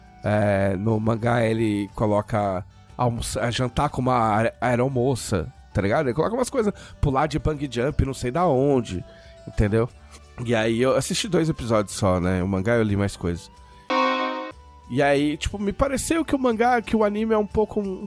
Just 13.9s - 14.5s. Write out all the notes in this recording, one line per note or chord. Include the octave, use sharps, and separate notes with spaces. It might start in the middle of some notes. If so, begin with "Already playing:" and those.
Already playing: C4 D#4 F#4